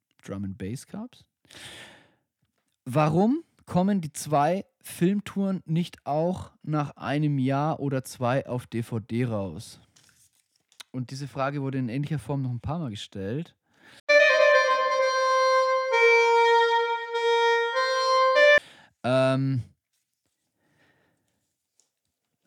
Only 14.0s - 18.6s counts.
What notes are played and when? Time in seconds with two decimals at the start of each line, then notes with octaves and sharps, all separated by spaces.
14.09 D5
14.19 D#5
14.29 C5
14.40 D5
14.54 C5
14.69 C5
14.90 C5
15.01 C5
15.92 A#4
17.14 A#4
17.75 C5
18.36 D5